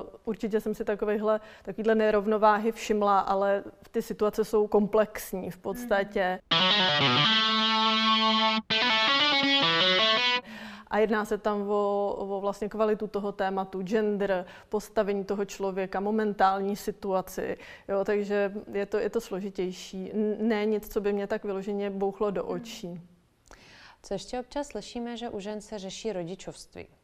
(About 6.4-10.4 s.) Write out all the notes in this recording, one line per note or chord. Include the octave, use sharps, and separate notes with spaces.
E3
F#3
G#3
F#3
D3
C#3
B2
D3
A3
A3
B3
A3
C#4
D4
C#4
C#4
E3
F#3
A3
B3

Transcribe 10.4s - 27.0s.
Hmm. A jedná se tam o, o vlastně kvalitu toho tématu, gender, postavení toho člověka, momentální situaci. Jo, takže je to, je to složitější. Ne nic, co by mě tak vyloženě bouchlo do očí. Co ještě občas slyšíme, že u žen se řeší rodičovství.